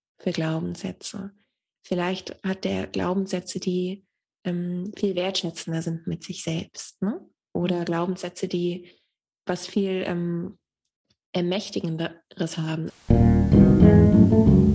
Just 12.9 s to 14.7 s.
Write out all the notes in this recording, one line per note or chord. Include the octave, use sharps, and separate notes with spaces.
D#1 A#2
G1 C2 B2 D#3
E2 G#2 E3 G#3
F#2 A2
A#2 A3
C#2 F#2